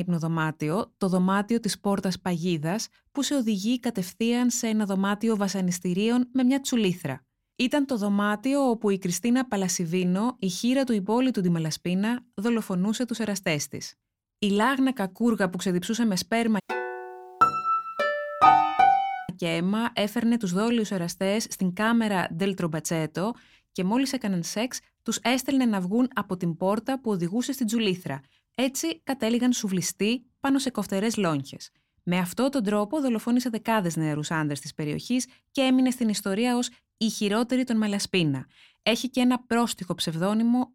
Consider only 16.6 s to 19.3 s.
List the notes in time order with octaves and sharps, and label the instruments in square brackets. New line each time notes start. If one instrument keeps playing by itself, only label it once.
[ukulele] F#4 B4 A5
[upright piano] E6
[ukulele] D5
[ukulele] D#4 G5 [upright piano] F#5 A5 D#6
[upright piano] F#5 [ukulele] G5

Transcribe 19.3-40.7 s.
και αίμα έφερνε τους δόλιους εραστές στην κάμερα Del Trombaceto και μόλις έκαναν σεξ, τους έστελνε να βγουν από την πόρτα που οδηγούσε στην τζουλήθρα. Έτσι κατέληγαν σουβλιστοί πάνω σε κοφτερές λόγχες. Με αυτόν τον τρόπο δολοφόνησε δεκάδες νεαρούς άντρες της περιοχής και έμεινε στην ιστορία ως η χειρότερη των Μαλασπίνα. Έχει και ένα πρόστιχο ψευδόνυμο